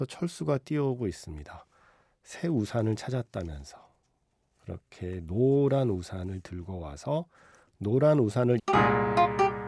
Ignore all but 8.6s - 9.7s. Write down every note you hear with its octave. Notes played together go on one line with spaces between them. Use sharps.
G4
C2 A#2 G#3 G#4
F4
G4